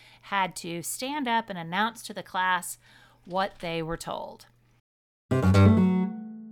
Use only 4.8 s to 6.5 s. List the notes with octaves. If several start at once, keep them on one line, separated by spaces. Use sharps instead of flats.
C3
F#2
G2
A3
F#3